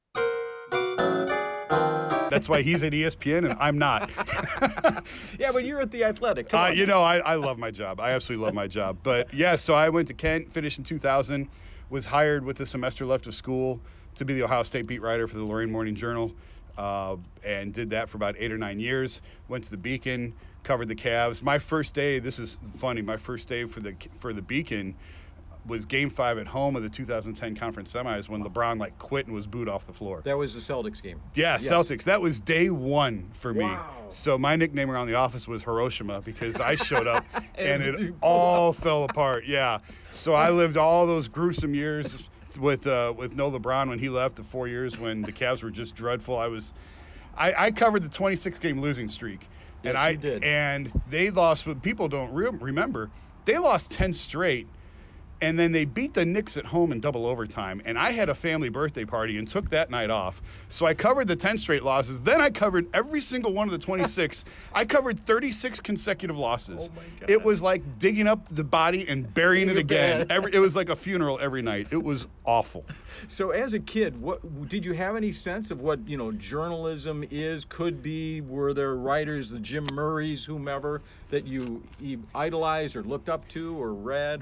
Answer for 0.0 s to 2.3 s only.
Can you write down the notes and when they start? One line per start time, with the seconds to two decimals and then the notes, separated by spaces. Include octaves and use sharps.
0.15 A#4 C5 F#5 D#6
0.72 F#4 B4 F5 F#5 D6
0.98 A1 F#3 B4 A5
1.27 G#4 D5 F#5
1.70 D#3 F3 C4 B4
2.10 D#4 E4 G4 C#5